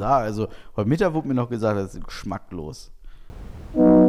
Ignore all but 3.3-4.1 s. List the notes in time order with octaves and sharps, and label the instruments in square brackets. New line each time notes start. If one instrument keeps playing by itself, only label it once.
[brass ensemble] F#3 B3 D#4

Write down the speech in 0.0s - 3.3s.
Also heute Mittag wurde mir noch gesagt, das ist geschmacklos.